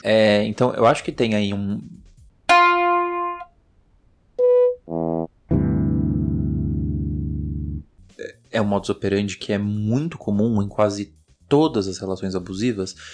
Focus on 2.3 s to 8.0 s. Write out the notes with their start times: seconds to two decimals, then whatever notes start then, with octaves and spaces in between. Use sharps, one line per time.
2.49 F4
4.39 B4
4.89 E2
5.51 D2 G2 C3 E3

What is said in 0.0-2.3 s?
É, então, eu acho que tem aí um